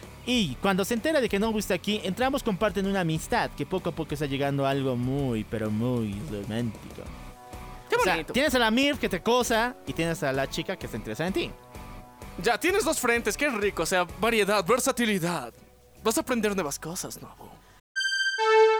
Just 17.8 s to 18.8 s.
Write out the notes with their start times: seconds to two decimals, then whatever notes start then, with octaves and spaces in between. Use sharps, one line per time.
17.96 G6
18.38 A4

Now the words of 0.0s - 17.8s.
Y cuando se entera de que Nobu está aquí, entramos comparten una amistad que poco a poco está llegando a algo muy, pero muy romántico. Qué O sea, bonito. tienes a la Mir que te cosa y tienes a la chica que está interesada en ti. Ya tienes dos frentes, qué rico. O sea, variedad, versatilidad. Vas a aprender nuevas cosas, Nobu.